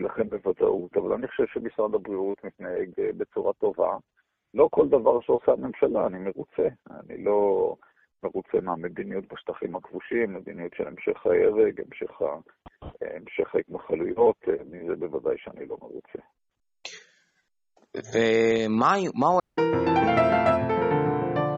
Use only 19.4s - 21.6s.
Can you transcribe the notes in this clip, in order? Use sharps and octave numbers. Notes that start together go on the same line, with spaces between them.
E3 A#4
F2
E3 A5
G5
A3
F5
F2 E5
A3 F5
F2 E5
F2
A4
F3 A#4
D3 A4
D3
F3
D3 D5